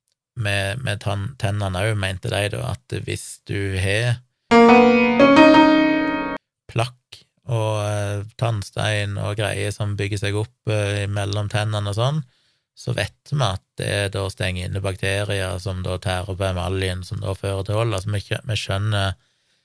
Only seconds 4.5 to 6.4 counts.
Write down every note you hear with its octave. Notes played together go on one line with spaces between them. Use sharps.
A#3
B3
C#4
D#4
D#4